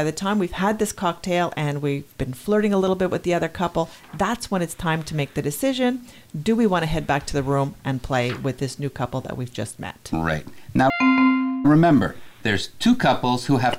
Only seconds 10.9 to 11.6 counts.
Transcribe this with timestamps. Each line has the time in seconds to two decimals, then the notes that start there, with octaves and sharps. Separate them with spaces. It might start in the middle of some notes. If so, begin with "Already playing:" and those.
Already playing: F5
11.00 C4
11.18 C4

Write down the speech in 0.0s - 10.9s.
the time we've had this cocktail and we've been flirting a little bit with the other couple, that's when it's time to make the decision. Do we want to head back to the room and play with this new couple that we've just met? Right. Now